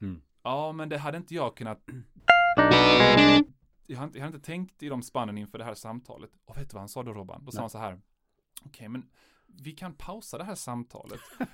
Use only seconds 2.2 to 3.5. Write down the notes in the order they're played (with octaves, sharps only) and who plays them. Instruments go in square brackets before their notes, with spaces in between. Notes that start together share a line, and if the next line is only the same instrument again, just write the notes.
[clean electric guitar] F5
B1 D4 D#4
[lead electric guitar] F#4 B4
[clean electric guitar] C2 G#3
[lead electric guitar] D4